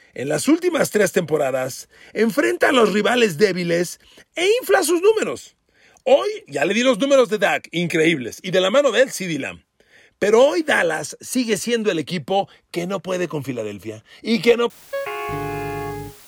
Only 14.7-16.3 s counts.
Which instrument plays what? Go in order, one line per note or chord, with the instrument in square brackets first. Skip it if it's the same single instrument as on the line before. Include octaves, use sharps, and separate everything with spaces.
[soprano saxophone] C#5
[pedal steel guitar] F4 F#4 [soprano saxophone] G#4
[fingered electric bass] G#1 D3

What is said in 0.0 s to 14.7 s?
en las últimas tres temporadas, enfrenta a los rivales débiles e infla sus números. Hoy ya le di los números de Dak, increíbles, y de la mano de él, CD Lamb. Pero hoy Dallas sigue siendo el equipo que no puede con Filadelfia y que no